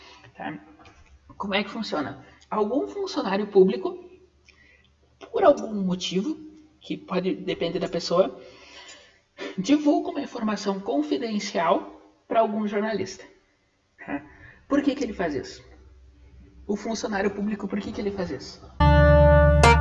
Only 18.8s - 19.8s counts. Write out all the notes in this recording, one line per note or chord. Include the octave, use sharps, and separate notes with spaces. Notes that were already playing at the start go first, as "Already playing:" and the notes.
Already playing: D2 C#3 E3 D4
A#3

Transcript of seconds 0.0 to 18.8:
Tá? Como é que funciona? Algum funcionário público, por algum motivo, que pode depender da pessoa, divulga uma informação confidencial para algum jornalista. Tá? Por que, que ele faz isso? O funcionário público, por que, que ele faz isso?